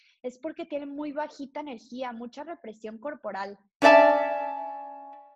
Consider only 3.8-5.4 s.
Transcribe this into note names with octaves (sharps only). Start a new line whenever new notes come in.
C#4 D4 D5 E5 A5